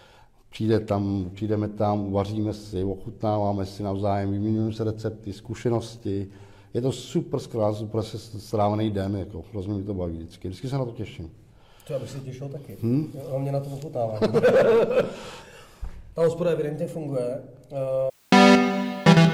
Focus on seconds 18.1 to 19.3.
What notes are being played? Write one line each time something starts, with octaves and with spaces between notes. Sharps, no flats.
G3 B3
E3 G3
E3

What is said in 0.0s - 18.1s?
Přijde tam, přijdeme tam, uvaříme si, ochutnáváme si navzájem, vyměňujeme se recepty, zkušenosti, je to super skvělá, super se strávený den, jako, hrozně mi to baví vždycky. Vždycky se na to těším. To já bych se těšil taky. Hmm? A mě na to ochutnává. Ta hospoda evidentně funguje, uh,